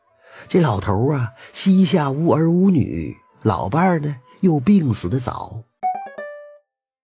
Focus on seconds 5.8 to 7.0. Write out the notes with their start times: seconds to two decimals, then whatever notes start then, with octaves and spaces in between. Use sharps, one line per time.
5.83 F#5
5.95 G5
6.06 C#5
6.18 D5